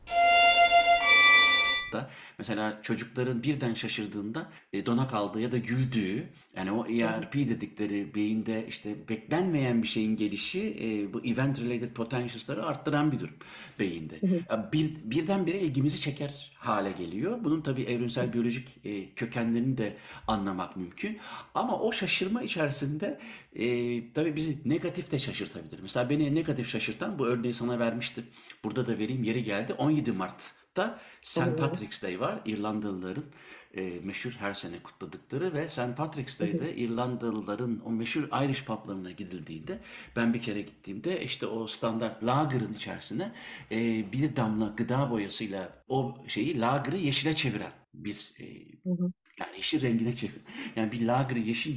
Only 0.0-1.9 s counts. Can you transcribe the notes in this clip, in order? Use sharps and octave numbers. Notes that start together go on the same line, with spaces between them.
F5
D6 B6